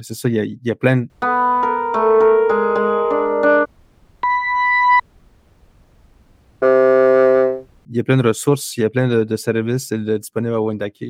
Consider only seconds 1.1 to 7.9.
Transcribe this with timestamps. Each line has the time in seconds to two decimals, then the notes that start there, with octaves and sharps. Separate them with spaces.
1.22 B3
1.63 A#4
1.94 A3
2.20 A#4
2.49 G#3
2.75 G#3
3.10 D4
3.43 D4
4.23 B5
6.62 C3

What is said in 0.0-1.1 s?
que c'est ça, il y, a, il y, a plein,